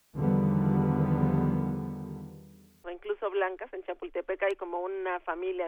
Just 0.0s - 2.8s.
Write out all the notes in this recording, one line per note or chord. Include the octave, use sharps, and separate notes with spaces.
E2 D3 D#3 F3 G3 B3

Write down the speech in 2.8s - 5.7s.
o incluso blancas. En Chapultepec hay como una familia